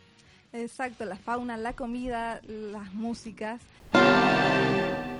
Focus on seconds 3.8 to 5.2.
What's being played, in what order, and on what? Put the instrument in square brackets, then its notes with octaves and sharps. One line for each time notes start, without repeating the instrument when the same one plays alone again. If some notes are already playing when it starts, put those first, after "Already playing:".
[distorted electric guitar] C2 [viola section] D#3 G4 A5 [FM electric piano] B3 C#5 F#5 [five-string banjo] F4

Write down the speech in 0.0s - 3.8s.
Exacto, la fauna, la comida, las músicas.